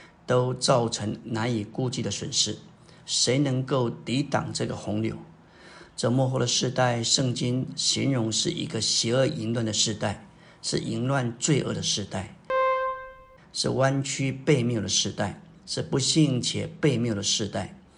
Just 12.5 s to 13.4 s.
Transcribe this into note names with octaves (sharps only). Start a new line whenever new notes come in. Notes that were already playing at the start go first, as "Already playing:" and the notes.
Already playing: C5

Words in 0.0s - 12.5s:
都造成难以估计的损失。谁能够抵挡这个洪流？这幕后的世代，圣经形容是一个邪恶淫乱的时代，是淫乱罪恶的时代，